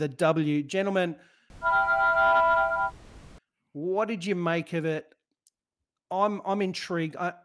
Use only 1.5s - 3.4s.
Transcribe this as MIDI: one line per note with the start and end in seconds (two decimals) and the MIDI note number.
1.62 2.85 76
1.62 2.85 79
1.62 2.85 83
1.62 2.85 89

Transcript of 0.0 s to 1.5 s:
a W. Gentlemen,